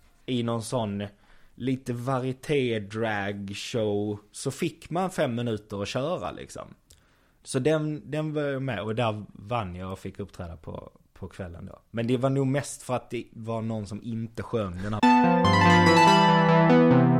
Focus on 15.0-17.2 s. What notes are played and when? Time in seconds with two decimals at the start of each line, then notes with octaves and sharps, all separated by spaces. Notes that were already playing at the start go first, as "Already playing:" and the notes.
15.03 B3 A5
15.24 F3
15.44 G2 C6
15.53 B5
15.61 A5
15.65 F3 B5
15.86 E3 B5
15.96 A5
16.07 G3 B5
16.28 E3
16.48 E3
16.69 B3
16.91 C3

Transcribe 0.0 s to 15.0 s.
I någon sån lite varieté drag show. Så fick man fem minuter att köra liksom. Så den, den var jag med och där vann jag och fick uppträda på, på kvällen då. Men det var nog mest för att det var någon som inte sjöng den här